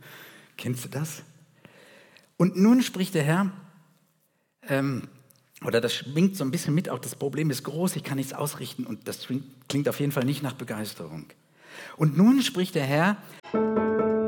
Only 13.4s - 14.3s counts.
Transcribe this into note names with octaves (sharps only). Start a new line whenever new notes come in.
A3 A4
A3 A4
A3 A4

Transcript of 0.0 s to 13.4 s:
Kennst du das? Und nun spricht der Herr, ähm, oder das schwingt so ein bisschen mit, auch das Problem ist groß, ich kann nichts ausrichten und das klingt auf jeden Fall nicht nach Begeisterung. Und nun spricht der Herr,